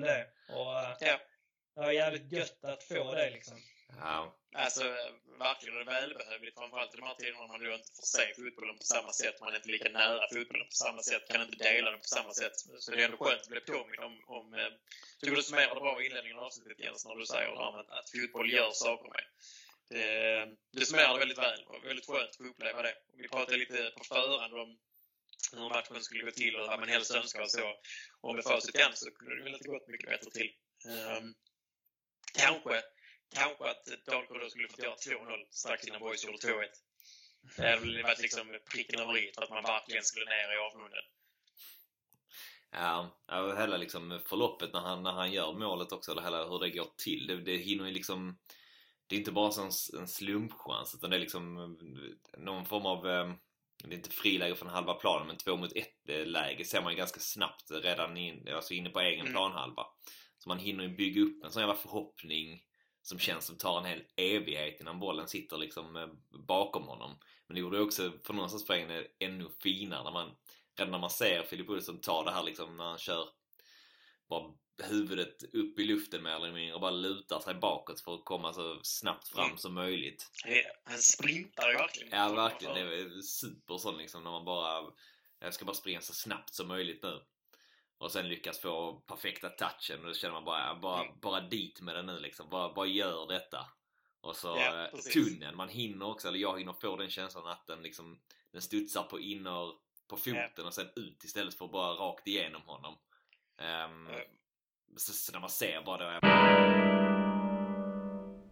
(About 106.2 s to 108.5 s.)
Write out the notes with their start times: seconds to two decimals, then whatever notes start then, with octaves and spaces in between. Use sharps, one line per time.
106.23 G3 G#3 D4 E4 A#4 B4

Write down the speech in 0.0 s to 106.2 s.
det. Och, eh, ja. Det var jävligt gött att få det liksom. Ja. Alltså verkligen det välbehövligt framförallt i de här tiderna när man då inte får se fotbollen på samma sätt. Man är inte lika nära fotbollen på samma sätt, kan inte dela den på samma sätt. Så det är ändå skönt att bli påmind om, om tycker du summerade bra i inledningen av avsnittet Jens när du säger att, att fotboll gör saker med. Det, det summerar väldigt väl och väldigt skönt att få uppleva det. Vi pratade lite på förhand om hur matchen skulle gå till och vad man helst önskar och så. Och med facit igen så kunde det väl inte gått mycket bättre till. Um, kanske, kanske att Dalkurd då skulle fått göra 2-0 strax innan Boys gjorde 2-1. Det hade väl varit liksom pricken över i för att man verkligen skulle ner i avgrunden. Ja, hela liksom förloppet när han, när han gör målet också, eller hela hur det går till. Det, det hinner ju liksom det är inte bara en, en slumpchans utan det är liksom eh, någon form av eh, det är inte friläge från halva planen men två mot ett eh, läge ser man ju ganska snabbt redan in, alltså inne på egen mm. planhalva. Så man hinner ju bygga upp en sån jävla förhoppning som känns som tar en hel evighet innan bollen sitter liksom bakom honom. Men det gjorde också för någonstans poängen ännu finare när man redan när man ser Filip Olsson ta det här liksom när han kör bara huvudet upp i luften mer eller mindre och bara lutar sig bakåt för att komma så snabbt fram mm. som möjligt. Han sprintar ju verkligen. Ja, verkligen. Det är super sån liksom när man bara... Jag ska bara springa så snabbt som möjligt nu. Och sen lyckas få perfekta touchen och då känner man bara, bara, mm. bara dit med den nu liksom. Bara, bara gör detta. Och så ja, eh, tunneln, man hinner också, eller jag hinner få den känslan att den liksom Den studsar på inner, på foten ja. och sen ut istället för bara rakt igenom honom. Um, så, så, när man ser bara